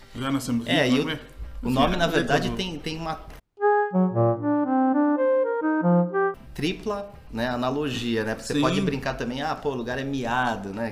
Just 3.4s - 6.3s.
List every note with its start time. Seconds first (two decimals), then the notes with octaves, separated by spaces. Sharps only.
3.60 G#4
3.94 F#3
4.12 A#2
4.39 D4
4.66 C4
4.94 D4
5.18 C5
5.45 A#4
5.62 D#4
5.83 F3
6.12 G4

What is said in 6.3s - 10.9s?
tripla né, analogia, né? Porque você Sim. pode brincar também, ah, pô, o lugar é miado, né?